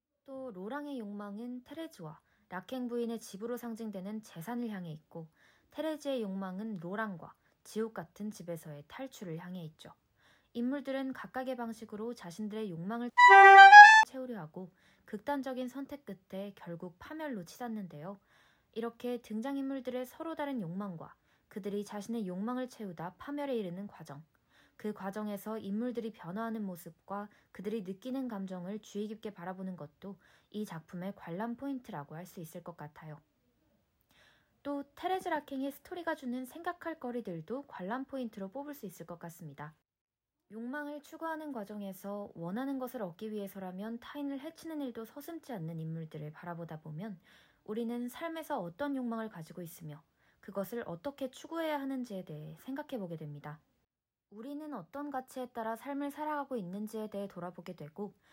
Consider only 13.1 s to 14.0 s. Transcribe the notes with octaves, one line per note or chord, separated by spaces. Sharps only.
B5
G4
G4
G5
G#5
A5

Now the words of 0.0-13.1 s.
또 로랑의 욕망은 테레즈와 락행 부인의 집으로 상징되는 재산을 향해 있고 테레즈의 욕망은 로랑과 지옥 같은 집에서의 탈출을 향해 있죠. 인물들은 각각의 방식으로 자신들의 욕망을